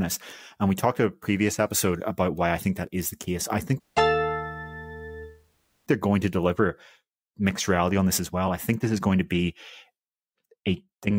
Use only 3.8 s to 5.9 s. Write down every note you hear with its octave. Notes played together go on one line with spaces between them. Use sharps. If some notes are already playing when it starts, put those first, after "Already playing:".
D#2 A4 F5 A5 E6 A6